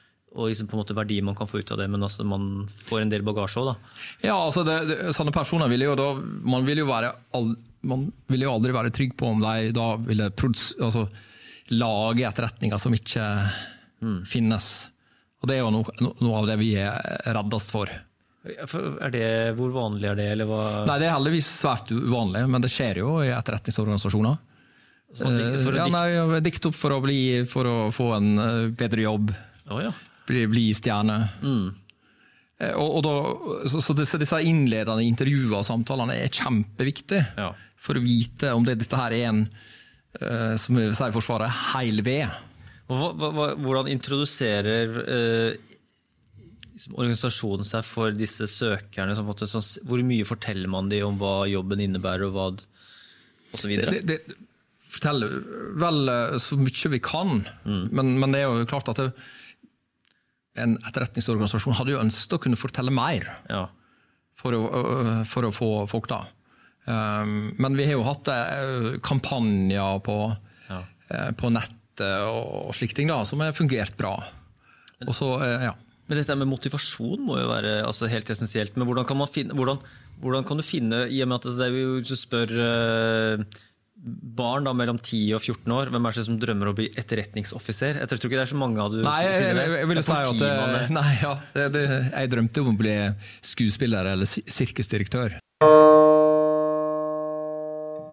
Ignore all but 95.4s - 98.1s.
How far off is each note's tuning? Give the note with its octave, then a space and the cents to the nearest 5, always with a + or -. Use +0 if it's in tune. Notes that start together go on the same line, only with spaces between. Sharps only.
D#3 -20